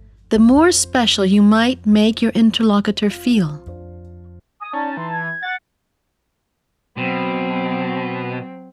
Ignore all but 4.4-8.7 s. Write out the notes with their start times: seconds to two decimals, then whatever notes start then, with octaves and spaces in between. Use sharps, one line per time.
4.61 G#5 D#6
4.73 C#4 D#4 D5 A5
4.97 E3 C6
5.12 G#6
5.43 F#5 A6
6.97 B2 F#3 C4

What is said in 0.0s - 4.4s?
the more special you might make your interlocutor feel.